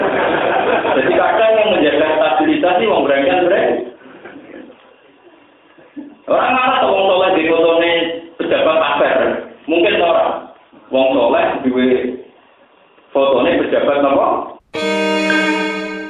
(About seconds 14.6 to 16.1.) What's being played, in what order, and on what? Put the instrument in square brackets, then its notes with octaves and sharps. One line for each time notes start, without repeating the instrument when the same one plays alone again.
[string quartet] G3 D#4 [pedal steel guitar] A#4
[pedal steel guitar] A4 G6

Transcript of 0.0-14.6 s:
Jadi kadang yang menjaga stabilitas ini mau berangkat berangkat. Orang malah tuh wong soleh di fotone pejabat afer, mungkin orang wong soleh di fotone pejabat nopo